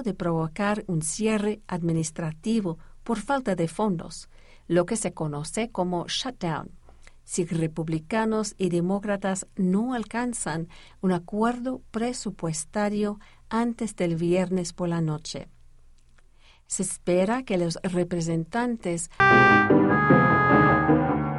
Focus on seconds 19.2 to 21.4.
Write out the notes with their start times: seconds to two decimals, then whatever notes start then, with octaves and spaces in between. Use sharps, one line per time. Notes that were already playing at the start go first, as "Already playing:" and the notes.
Already playing: C2 G4
19.30 B2 G#3 C4 F4
19.50 G#2
19.70 D#3 G3 B3 D4
19.90 D2 G#4
20.10 C3 F3 G#3 B3
20.30 F1
20.49 D#2 D3 G#3 D4
20.69 D#2
20.88 D#3 B3
21.09 D2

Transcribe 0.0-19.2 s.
de provocar un cierre administrativo por falta de fondos, lo que se conoce como shutdown, si republicanos y demócratas no alcanzan un acuerdo presupuestario antes del viernes por la noche. Se espera que los representantes